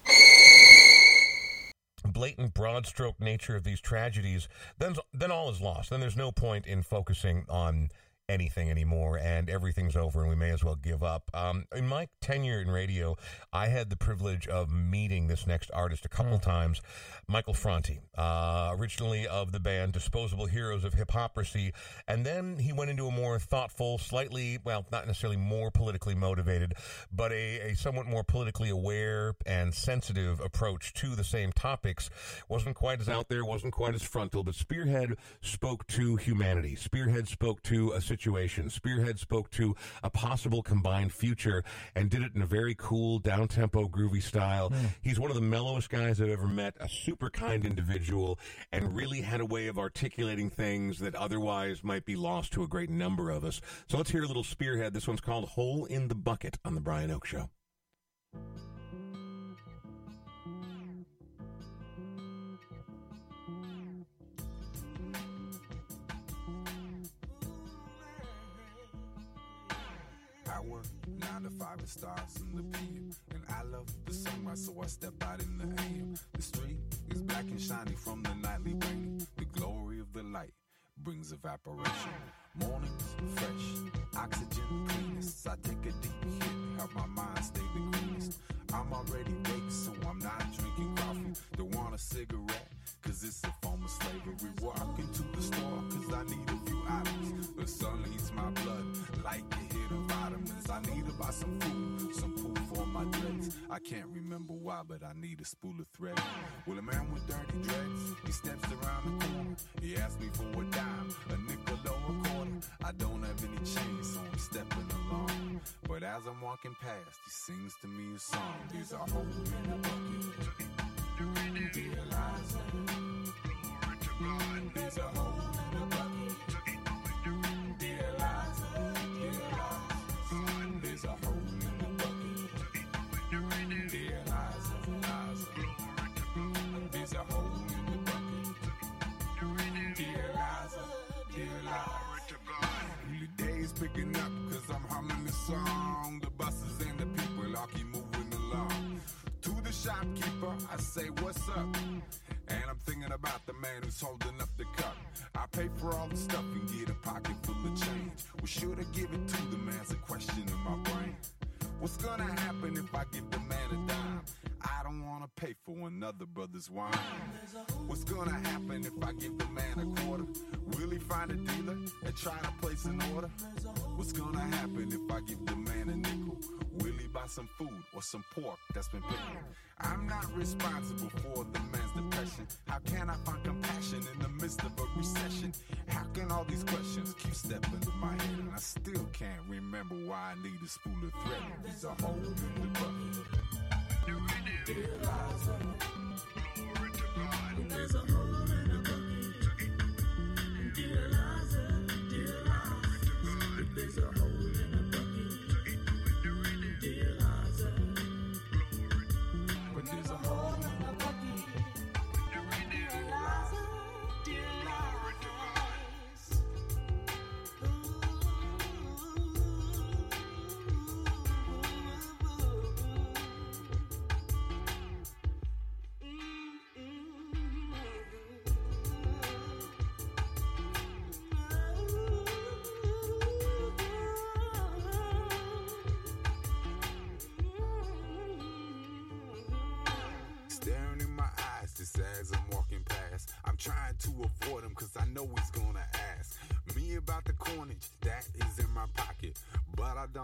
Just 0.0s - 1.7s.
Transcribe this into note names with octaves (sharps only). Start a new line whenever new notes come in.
C7 C#7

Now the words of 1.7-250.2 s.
blatant broad stroke nature of these tragedies, then then all is lost. Then there's no point in focusing on anything anymore and everything's over and we may as well give up. Um, in my tenure in radio, I had the privilege of meeting this next artist a couple mm. times, Michael Franti, uh, originally of the band Disposable Heroes of Hypocrisy. And then he went into a more thoughtful, slightly, well, not necessarily more politically motivated, but a, a somewhat more politically aware and sensitive approach to the same topics. Wasn't quite as out there, wasn't quite as frontal, but Spearhead spoke to humanity. Spearhead spoke to a situation. Spearhead spoke to a possible combined future and did it in a very cool, down tempo, groovy style. Mm. He's one of the mellowest guys I've ever met, a super kind individual, and really had a way of articulating things that otherwise might be lost to a great number of us. So let's hear a little Spearhead. This one's called Hole in the Bucket on The Brian Oake Show. Work nine to five, it starts in the PM. And I love the sunrise, so I step out in the AM. The street is black and shiny from the nightly rain. The glory of the light brings evaporation. Mornings fresh, oxygen cleanest. I take a deep hit, help my mind stay the cleanest. I'm already awake, so I'm not drinking coffee. Don't want a cigarette, cause it's a form of slavery. Walk into the store, cause I need a few items. The sun leads my blood like a hit of vitamins. I need to buy some food, some food for my dreads. I can't remember why, but I need a spool of thread. Well, a man with dirty dreads, he steps around the corner. He asks me for a dime, a nickel or a quarter. I don't have any change, so I'm stepping along. But as I'm walking past, he sings to me a song. There's a in the bucket. Dear Eliza. There's a hole in the holding up the cup. I pay for all the stuff and get a pocket full of change. Well, should I give it to the man's a question in my brain? What's gonna happen if I give the man a dime? I don't wanna pay for another brother's wine. What's gonna happen if I give the man a quarter? Will he find a dealer and try to place an order? What's gonna happen if I give the man a nickel? Buy some food or some pork that's been picked? I'm not responsible for the man's depression. How can I find compassion in the midst of a recession? How can all these questions keep stepping in my head and I still can't remember why I need a spool of thread? There's a hole in the bucket. There's a